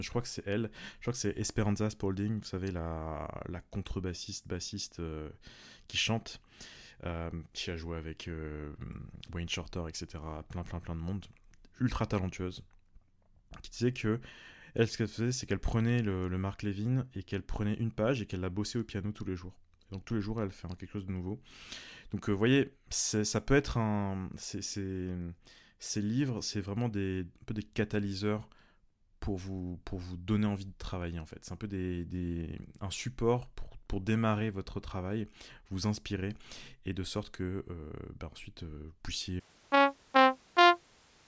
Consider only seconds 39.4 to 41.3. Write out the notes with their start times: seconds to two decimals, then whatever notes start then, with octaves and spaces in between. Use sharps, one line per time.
39.72 C#4
40.15 C4
40.57 F4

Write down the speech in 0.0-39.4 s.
mais je crois que c'est elle. Je crois que c'est Esperanza Spalding, vous savez, la, la contrebassiste, bassiste euh, qui chante, euh, qui a joué avec Wayne Shorter, etc. Plein, plein, plein de monde. Ultra talentueuse. Qui disait que elle, ce qu'elle faisait, c'est qu'elle prenait le, Mark Levin et qu'elle prenait une page et qu'elle la bossait au piano tous les jours. donc tous les jours, elle fait quelque chose de nouveau. Donc vous voyez, ça peut être un... ces livres, c'est vraiment un peu des catalyseurs pour vous, pour vous donner envie de travailler en fait. C'est un peu un support pour, pour, démarrer votre travail, vous inspirer, et de sorte que euh, bah, ensuite euh, vous puissiez